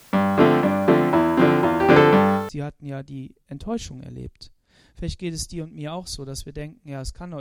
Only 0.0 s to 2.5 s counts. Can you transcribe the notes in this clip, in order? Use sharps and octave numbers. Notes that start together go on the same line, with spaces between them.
G2
D3 F3 A3 C4
G2 D4
D3 F3 A3 C4
E2 E4
D3 F3 C4
E2 F4
G4
D3 F3 C4
A4
G2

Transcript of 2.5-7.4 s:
Sie hatten ja die Enttäuschung erlebt. Vielleicht geht es dir und mir auch so, dass wir denken, ja, es kann doch